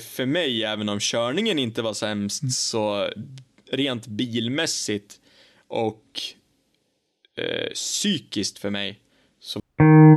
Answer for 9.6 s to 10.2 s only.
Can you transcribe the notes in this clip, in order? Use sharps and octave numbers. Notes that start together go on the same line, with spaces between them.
D#3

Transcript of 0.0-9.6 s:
för mig, även om körningen inte var sämst, så rent bilmässigt och eh, psykiskt för mig så